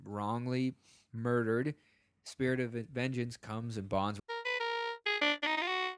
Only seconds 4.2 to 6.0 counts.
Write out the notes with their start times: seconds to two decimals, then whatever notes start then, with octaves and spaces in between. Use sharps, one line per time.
4.29 A#4
4.45 B4
4.60 A#4
5.06 G#4
5.22 D4
5.43 D4
5.46 D#4
5.58 D#4
5.62 F4
5.68 F#4